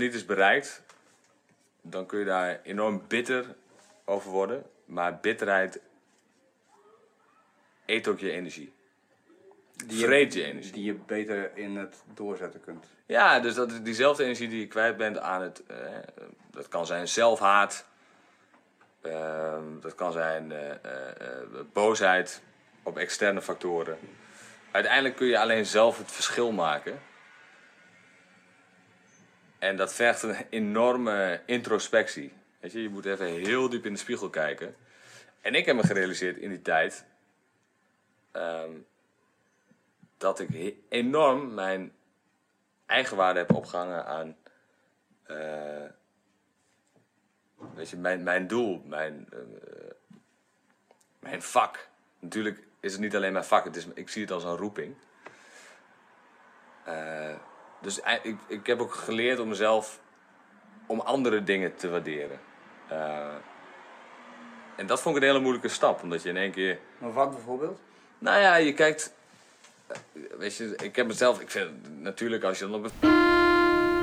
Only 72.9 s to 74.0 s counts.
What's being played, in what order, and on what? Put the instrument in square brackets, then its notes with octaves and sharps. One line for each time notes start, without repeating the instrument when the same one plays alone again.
[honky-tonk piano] D#4 [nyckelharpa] F4